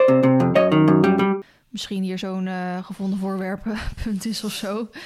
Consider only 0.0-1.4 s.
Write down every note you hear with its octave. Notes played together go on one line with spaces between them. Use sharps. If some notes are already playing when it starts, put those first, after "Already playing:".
Already playing: C5 D5
C3
C3
F2
F#2 C#5 D#5
D#3
F#2
G3
G3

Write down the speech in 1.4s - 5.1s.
misschien hier zo'n gevonden voorwerpenpunt is of zo.